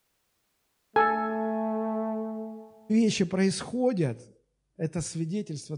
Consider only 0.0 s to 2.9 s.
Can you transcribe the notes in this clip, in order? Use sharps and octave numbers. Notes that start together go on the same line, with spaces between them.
A3 A4 G#5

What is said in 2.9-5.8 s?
вещи происходят, это свидетельство